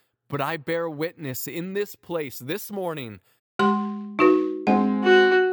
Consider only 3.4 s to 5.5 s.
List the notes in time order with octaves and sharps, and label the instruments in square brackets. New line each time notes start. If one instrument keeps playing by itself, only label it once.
[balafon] G#3 G4 C6
D#4 F#4 B4
[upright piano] G#3 C4 [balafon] F#5
[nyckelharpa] F#4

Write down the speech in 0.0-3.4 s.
But I bear witness in this place this morning